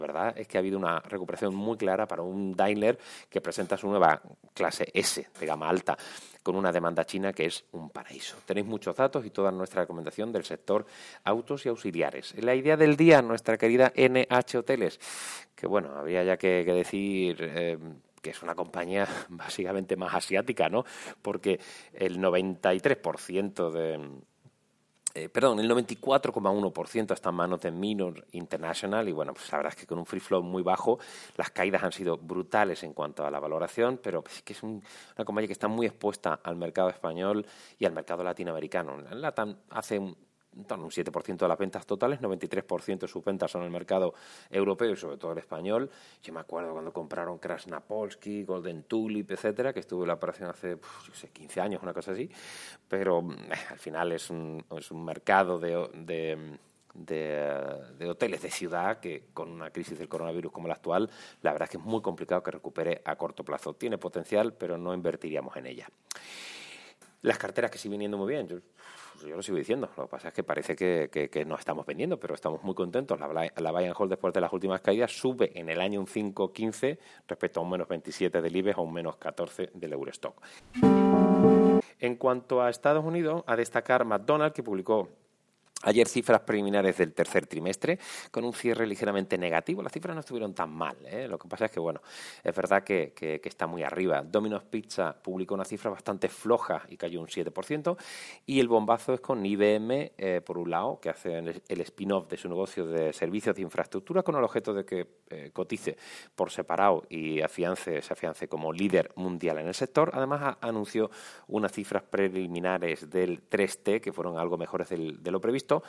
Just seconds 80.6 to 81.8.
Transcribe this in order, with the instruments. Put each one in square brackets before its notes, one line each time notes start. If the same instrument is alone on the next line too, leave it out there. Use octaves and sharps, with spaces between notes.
[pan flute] B3
[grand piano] G3 A3 [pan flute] C4
[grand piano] F#3 G#3
G3 A3